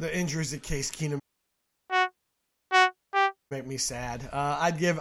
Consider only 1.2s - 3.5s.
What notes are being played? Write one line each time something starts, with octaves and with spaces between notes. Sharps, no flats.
F#4
F#4
G4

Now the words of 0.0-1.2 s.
the injuries at Case Keenum